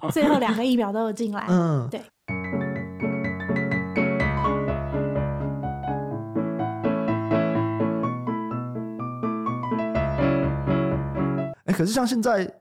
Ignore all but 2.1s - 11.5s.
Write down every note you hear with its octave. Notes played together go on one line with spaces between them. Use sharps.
F#2 C#7
B6
C#3 F#3 A3 C#4
A6
F#2 B6
C#3 F#3 A3 C#4 C#7
C#7
F#2 B6
A6
C#3 F#3 A3 C#4
B6
F#2 B6
C#3 F#3 A3 C#4 C#7
C#2 B6
B5
C#3 G#3 D4 C#6
C#2 E5
C#3 G#3 D4
C#2 D5
C#3 G#3 D4
C#2 F#5
F#5
C#3 G#3 D4 G#5
A2
E3 A3 C#4 E4
A2 F#5
E3 A3 C#4 E4 E5
A2 E5
E3 A3 C#4 E4 E5
A2
E3 A3 C#4 E4
B2 C#6
A3 E4 B5
B2 E6
A3 E4
B2 D6
A3 E4 D6
B2 C#6
B5
A3 E4
E5
C#2 E5
C#3 F#3 C#4 E4 D5
C#2
C#3 F#3 C#4 E4
C#2
C#3 F#3 C#4 E4
E5